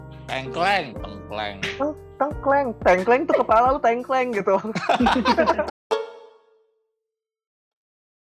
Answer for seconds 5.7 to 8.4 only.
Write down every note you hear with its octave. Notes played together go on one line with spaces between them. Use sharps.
A4 A#4 C#5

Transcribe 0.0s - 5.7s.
Tengkleng, tengkleng. Tengkleng, tengkleng tuh kepala lu tengkleng gitu.